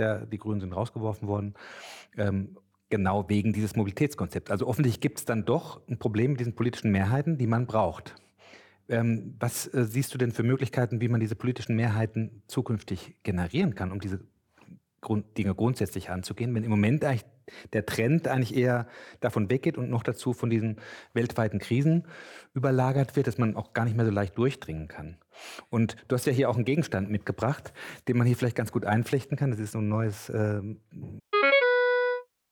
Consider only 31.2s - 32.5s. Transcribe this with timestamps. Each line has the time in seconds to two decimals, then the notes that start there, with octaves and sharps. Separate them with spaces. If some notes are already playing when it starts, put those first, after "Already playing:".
31.33 G#4
31.42 C#4
31.52 C#5
31.61 B4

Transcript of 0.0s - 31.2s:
Der, die Grünen sind rausgeworfen worden. Ähm, genau wegen dieses Mobilitätskonzepts. Also offensichtlich gibt es dann doch ein Problem mit diesen politischen Mehrheiten, die man braucht. Ähm, was äh, siehst du denn für Möglichkeiten, wie man diese politischen Mehrheiten zukünftig generieren kann, um diese Grund, Dinge grundsätzlich anzugehen, wenn im Moment eigentlich der Trend eigentlich eher davon weggeht und noch dazu von diesen weltweiten Krisen überlagert wird, dass man auch gar nicht mehr so leicht durchdringen kann. Und du hast ja hier auch einen Gegenstand mitgebracht, den man hier vielleicht ganz gut einflechten kann. Das ist so ein neues äh,